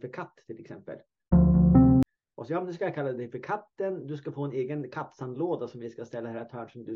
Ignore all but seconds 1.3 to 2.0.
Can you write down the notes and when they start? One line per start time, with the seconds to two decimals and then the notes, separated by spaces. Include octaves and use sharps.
1.32 D2 F3
1.54 D2
1.74 C3 C4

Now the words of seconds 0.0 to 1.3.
för katt till exempel.